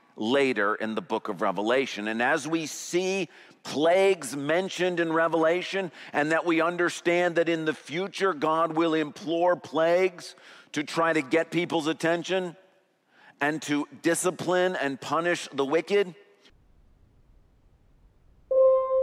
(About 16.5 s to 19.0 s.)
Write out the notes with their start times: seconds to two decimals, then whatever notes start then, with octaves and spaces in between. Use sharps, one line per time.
18.51 C5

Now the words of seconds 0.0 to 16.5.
later in the book of Revelation. And as we see plagues mentioned in Revelation, and that we understand that in the future God will implore plagues to try to get people's attention, and to discipline and punish the wicked,